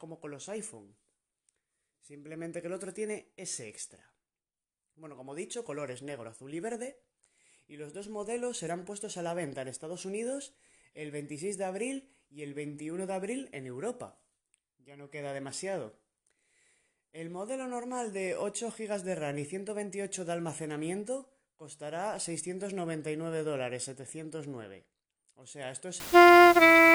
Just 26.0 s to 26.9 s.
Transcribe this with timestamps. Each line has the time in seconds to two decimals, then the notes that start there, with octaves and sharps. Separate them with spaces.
26.13 F4
26.55 F4
26.60 E4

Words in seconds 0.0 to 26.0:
como con los iPhone. Simplemente que el otro tiene ese extra. Bueno, como he dicho, colores negro, azul y verde, y los dos modelos serán puestos a la venta en Estados Unidos el 26 de abril y el 21 de abril en Europa. Ya no queda demasiado. El modelo normal de 8 GB de RAM y 128 de almacenamiento costará 699 dólares, 709. O sea, esto es